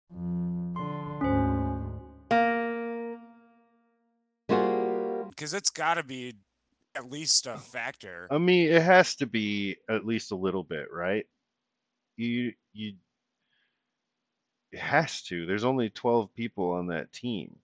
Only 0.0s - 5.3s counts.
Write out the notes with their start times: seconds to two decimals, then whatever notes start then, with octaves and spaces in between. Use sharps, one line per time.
0.11 F2
0.76 D3 C6
1.21 D2 G#2 C#4 C5
2.31 A#3
4.49 G3 A#3 F4 F#4 G#4 C5